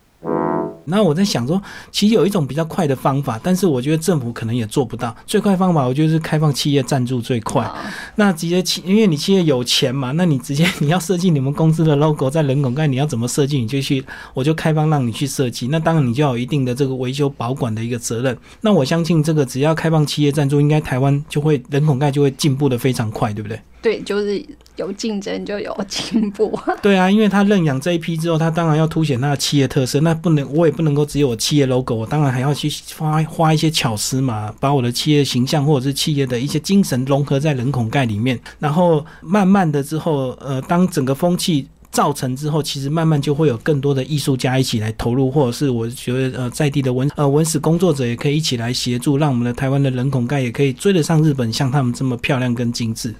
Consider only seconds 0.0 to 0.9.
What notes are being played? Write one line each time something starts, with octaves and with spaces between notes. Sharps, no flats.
G#1 E2 E3